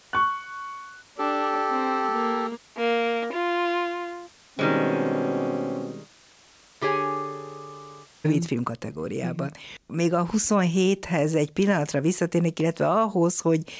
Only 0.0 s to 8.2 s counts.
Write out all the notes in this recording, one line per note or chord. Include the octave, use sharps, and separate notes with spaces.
C#6 F#6
D4 G4 A4
C4
A#3
A#3
F4
B2 D#3 G3 G#3 C4 C#4
D3 G4 G#4 C#5 G#5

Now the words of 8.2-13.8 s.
rövid film kategóriában. Igen. Még a 27-hez egy pillanatra visszatérnék, illetve ahhoz, hogy